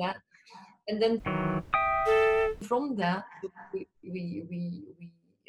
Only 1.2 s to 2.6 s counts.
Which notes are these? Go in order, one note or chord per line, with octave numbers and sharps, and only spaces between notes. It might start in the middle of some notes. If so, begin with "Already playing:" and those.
D#3 E3 F#3
E5 G5 D#6
A4